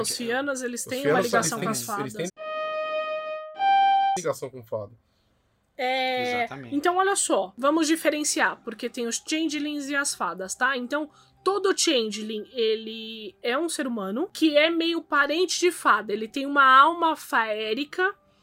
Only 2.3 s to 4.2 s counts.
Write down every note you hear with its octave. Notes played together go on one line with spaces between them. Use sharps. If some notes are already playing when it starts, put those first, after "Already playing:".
D#5
G5